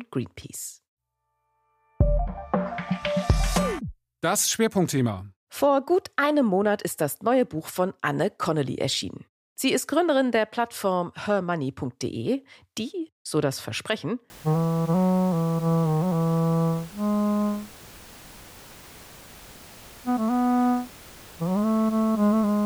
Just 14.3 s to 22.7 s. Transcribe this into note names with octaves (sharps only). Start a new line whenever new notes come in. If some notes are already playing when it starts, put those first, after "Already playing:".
D#3
E3
E3
F#3
E3
E3
D#3
F#3
E3
G#3
B3
A3
B3
E3
F#3
G#3
A3
A3
G#3
A3
G#3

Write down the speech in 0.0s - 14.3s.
Greenpeace. Das Schwerpunktthema. Vor gut einem Monat ist das neue Buch von Anne Connolly erschienen. Sie ist Gründerin der Plattform hermoney.de, die, so das Versprechen,